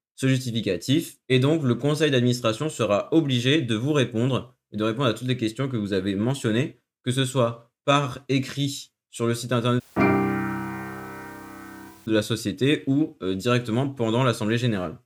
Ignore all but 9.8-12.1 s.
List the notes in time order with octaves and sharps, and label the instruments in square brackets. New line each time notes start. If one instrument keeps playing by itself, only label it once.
[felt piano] C2 G2 G4 E5 C7 D7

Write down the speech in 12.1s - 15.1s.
de la société ou euh, directement pendant l'Assemblée générale.